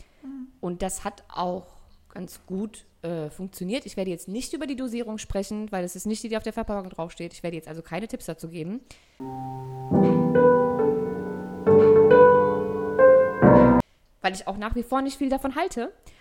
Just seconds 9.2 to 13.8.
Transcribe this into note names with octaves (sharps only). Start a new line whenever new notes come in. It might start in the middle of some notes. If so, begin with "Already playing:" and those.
Already playing: C3
F#2 E3 G3 B3
B4
A4
G2 D3 A3 A4
A4
A4
B4
C5
C2 B2 F#3 B3